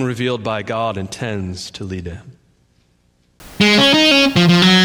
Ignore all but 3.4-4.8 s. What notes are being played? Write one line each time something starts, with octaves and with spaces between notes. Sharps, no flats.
G#3
C#4
D#4
C#4
F3
F3
F#3